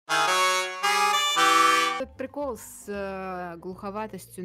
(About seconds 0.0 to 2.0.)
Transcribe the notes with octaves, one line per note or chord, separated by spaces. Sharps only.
D#3 E4 G#4
F#3 C#5
G3 G#4
D5
E3 B3 G4